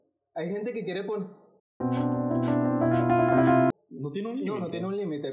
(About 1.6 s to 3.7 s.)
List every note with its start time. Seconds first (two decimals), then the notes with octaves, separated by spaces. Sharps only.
1.80 B2 C4
1.97 D4
2.14 D4
2.31 B2 C4 E4
2.48 D4
2.64 C4 E4
2.81 B2 E4
2.91 F4
3.00 E4
3.10 F4
3.19 E4
3.28 C3 F4
3.38 E4
3.47 F4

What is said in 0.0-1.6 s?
Hay gente que quiere poner